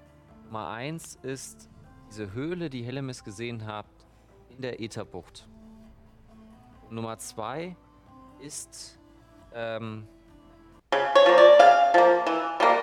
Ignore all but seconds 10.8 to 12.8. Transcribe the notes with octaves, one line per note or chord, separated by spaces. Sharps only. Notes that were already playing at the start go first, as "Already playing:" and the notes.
C#3
C#5
F3 A#3
D5
C#3 F5
F3 A#3
E3
G3 A#3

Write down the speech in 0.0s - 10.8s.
Nummer eins ist diese Höhle, die Hellemis gesehen habt, in der Ätherbucht. Und Nummer zwei ist, ähm,